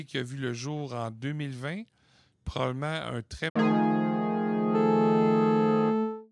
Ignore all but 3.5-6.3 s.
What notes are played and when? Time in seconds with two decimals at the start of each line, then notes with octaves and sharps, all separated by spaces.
3.55 D#3 F3 A3 G#4
4.74 A4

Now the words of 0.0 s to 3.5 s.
qui a vu le jour en 2020. Probablement un très